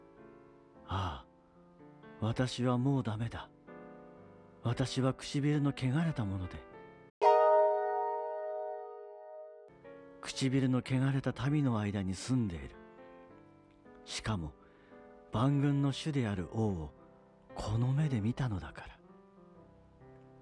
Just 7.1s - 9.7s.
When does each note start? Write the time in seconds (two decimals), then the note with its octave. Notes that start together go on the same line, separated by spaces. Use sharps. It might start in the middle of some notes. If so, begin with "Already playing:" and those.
7.22 G#4 A#4 D#5 F#5 A#5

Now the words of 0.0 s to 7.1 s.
ああ私はもうダメだ。私は唇の汚れたもので